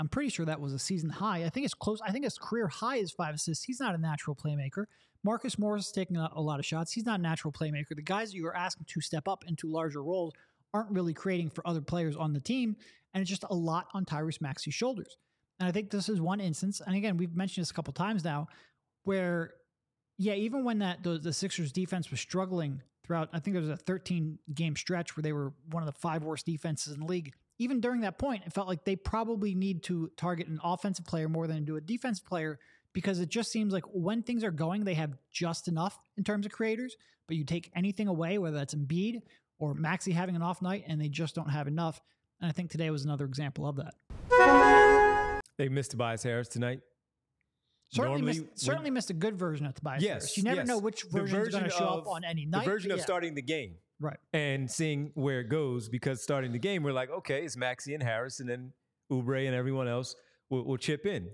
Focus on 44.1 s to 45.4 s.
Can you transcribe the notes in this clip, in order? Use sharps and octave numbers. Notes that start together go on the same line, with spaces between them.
B4
F#4
C#4
B4
G#4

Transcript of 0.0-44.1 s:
I'm pretty sure that was a season high. I think it's close. I think his career high is five assists. He's not a natural playmaker. Marcus Morris is taking a, lot of shots. He's not a natural playmaker. The guys you are asking to step up into larger roles aren't really creating for other players on the team. And it's just a lot on Tyrese Maxey's shoulders. And I think this is one instance. And again, we've mentioned this a couple times now, where yeah, even when that the, the Sixers defense was struggling throughout, I think there was a 13 game stretch where they were one of the five worst defenses in the league. Even during that point, it felt like they probably need to target an offensive player more than do a defensive player because it just seems like when things are going, they have just enough in terms of creators. But you take anything away, whether that's Embiid or Maxey having an off night, and they just don't have enough. And I think today was another example of that.